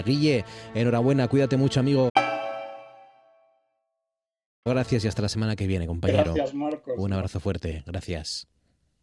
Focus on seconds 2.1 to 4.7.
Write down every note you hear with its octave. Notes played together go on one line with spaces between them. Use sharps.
C#5 E5 G5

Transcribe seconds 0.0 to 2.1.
Guille, enhorabuena, cuídate mucho, amigo.